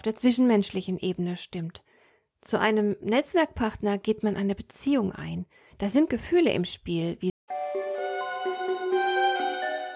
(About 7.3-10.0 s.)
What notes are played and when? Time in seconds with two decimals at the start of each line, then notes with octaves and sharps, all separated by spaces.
7.50 D5 F#5
7.75 G4
7.98 C5 F#5
8.21 C6
8.45 F#4
8.68 F#4
8.92 F#4 G5
9.16 C5
9.39 D4 F#5
9.62 D#5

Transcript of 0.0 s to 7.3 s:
der zwischenmenschlichen Ebene stimmt. Zu einem Netzwerkpartner geht man eine Beziehung ein. Da sind Gefühle im Spiel, wie